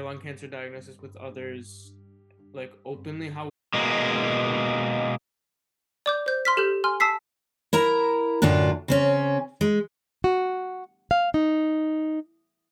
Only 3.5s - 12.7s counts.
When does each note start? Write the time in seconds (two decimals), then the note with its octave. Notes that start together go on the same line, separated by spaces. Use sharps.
3.74 B2 G#3 A#3
6.06 D5 D6 G6
6.26 C5 G6
6.45 C6 F6 B6
6.57 G4 A4 F6 G6
6.84 G#5 C6 F6
7.00 A5 D#6 E6 B6 C7
7.73 E4 A#4 A#5
8.42 F#2 A2 D3 D4 F4
8.88 C#3 C4 C#4
9.61 G#3
10.24 F#4
11.11 F5
11.34 D#4